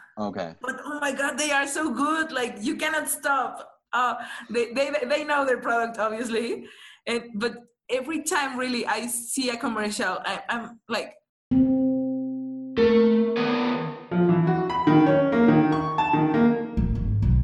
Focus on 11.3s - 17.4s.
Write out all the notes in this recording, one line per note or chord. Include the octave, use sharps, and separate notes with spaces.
C4
A3 A#4
D#3 B3 B4
F3
E3
F#4
B5
D#3
C#4
A#3
D#3
C#6
A5
D#3
A#3
A1
G#1
B1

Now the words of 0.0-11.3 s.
Okay. But oh my God, they are so good! Like you cannot stop. Uh, they, they they know their product obviously, and but every time really I see a commercial, I, I'm like